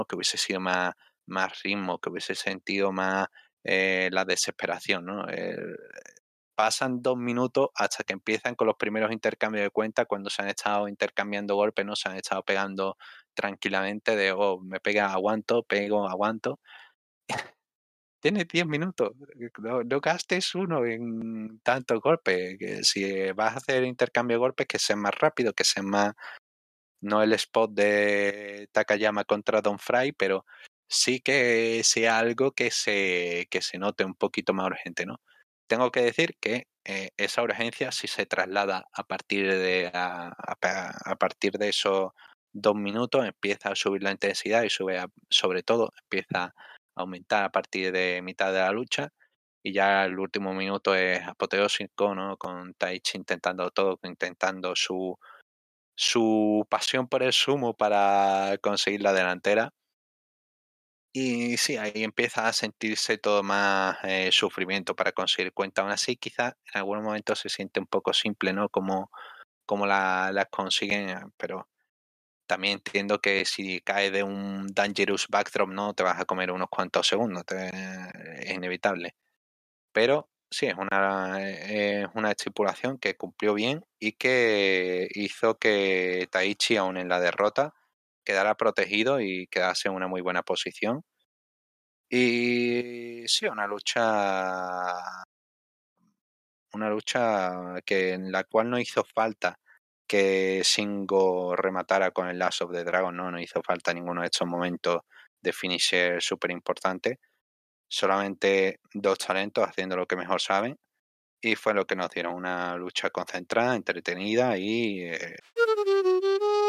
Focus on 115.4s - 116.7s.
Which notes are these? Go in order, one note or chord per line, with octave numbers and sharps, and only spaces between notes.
A#4
A4
G#4
G4
F#4
G4
G#4